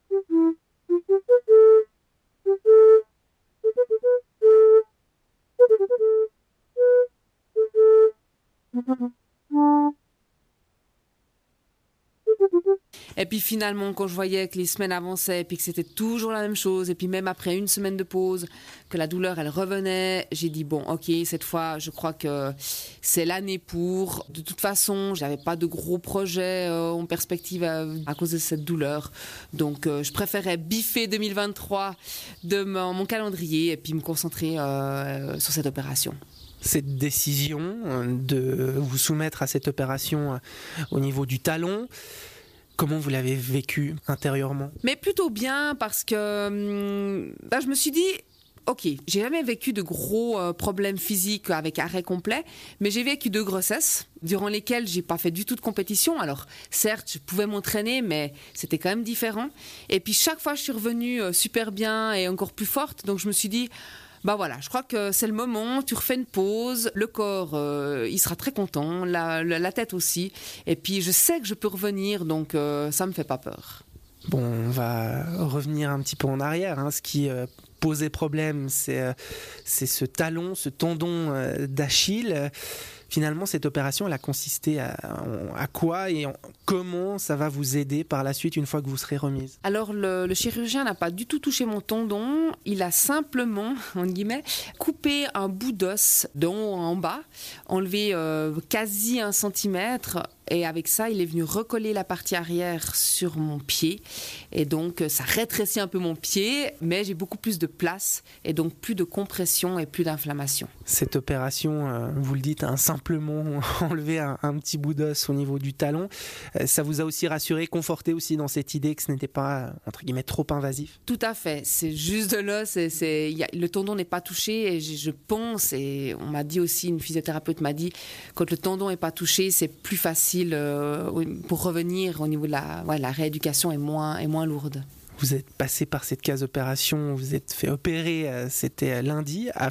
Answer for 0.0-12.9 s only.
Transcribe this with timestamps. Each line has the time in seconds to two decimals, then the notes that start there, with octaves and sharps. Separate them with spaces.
0.11 G4
0.31 E4
0.89 F4
1.09 G4
1.29 B4
1.49 A4
2.46 G4
2.66 A4
3.64 A4
3.77 B4
3.90 A4
4.03 B4
4.42 A4
5.59 B4
5.70 A4
5.79 G4
5.90 B4
5.99 A4
6.77 B4
7.56 A4
7.75 A4
8.74 B3
8.87 C4
9.00 B3
9.52 D4
12.27 A4
12.40 G4
12.53 F4
12.66 G4